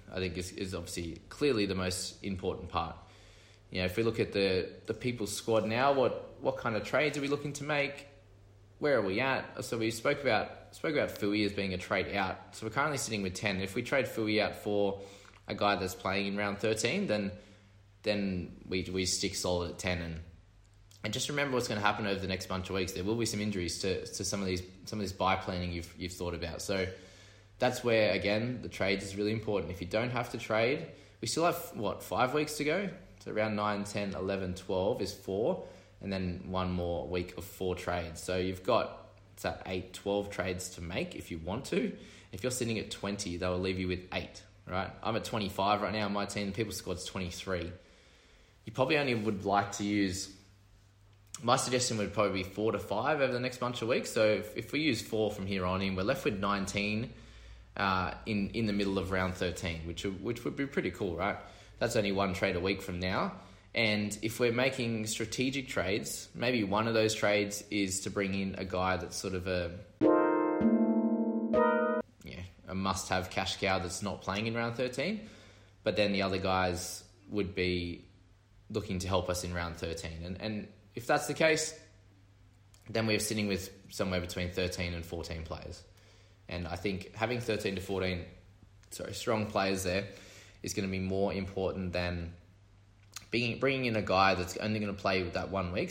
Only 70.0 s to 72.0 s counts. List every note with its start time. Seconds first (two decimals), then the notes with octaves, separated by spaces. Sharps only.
70.01 D#4 F4 A4 A#4 C5
70.61 A3 A#3
71.54 A#4 B4 D#5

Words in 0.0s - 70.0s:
I think is, is obviously clearly the most important part. You know, if we look at the the people's squad now, what what kind of trades are we looking to make? Where are we at? So we spoke about spoke about Fui as being a trade out. So we're currently sitting with ten. If we trade Fui out for a guy that's playing in round thirteen, then then we we stick solid at ten and and just remember what's going to happen over the next bunch of weeks. There will be some injuries to, to some of these some of this buy planning you've you've thought about. So that's where again the trades is really important. If you don't have to trade, we still have what five weeks to go. So around 9, 10, 11, 12 is four, and then one more week of four trades. So you've got it's 8, 12 trades to make if you want to. If you're sitting at 20, they will leave you with eight, right? I'm at 25 right now. My team, the people squad's 23 you probably only would like to use. My suggestion would probably be four to five over the next bunch of weeks. So if, if we use four from here on in, we're left with 19 uh, in in the middle of round 13, which which would be pretty cool, right? That's only one trade a week from now. And if we're making strategic trades, maybe one of those trades is to bring in a guy that's sort of a